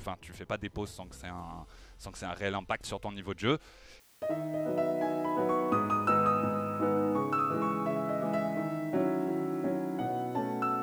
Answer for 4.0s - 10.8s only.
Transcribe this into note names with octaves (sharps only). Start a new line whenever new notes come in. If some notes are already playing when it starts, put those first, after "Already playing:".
D#5
D#3 E5
D#5
F#3 B3
E5
D#3 G#5
B5
F#3 B3
C#6
G#2 D#6
D#6
D#3 G#3 B3 D#4 E6
D#6
G#2
D#3 G#3 B3 D#4
C#3 C#6
E6
D#6
E3 G#3
C#6
C#3 E5
D#5
E3 G#3
E5
D#3
F#3 C#4 E4
D#3
F#3 C#4 E4
B2 F#5
A3 C#4 A5
E6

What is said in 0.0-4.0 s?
tu fais pas des pauses sans que c'est un, réel impact sur ton niveau de jeu.